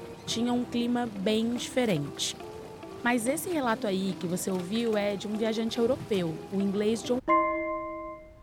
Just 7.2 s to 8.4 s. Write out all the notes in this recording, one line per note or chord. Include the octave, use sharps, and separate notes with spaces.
E4 D#5 C6 C7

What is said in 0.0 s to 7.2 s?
tinham um clima bem diferente. Mas esse relato aí que você ouviu é de um viajante europeu, o inglês John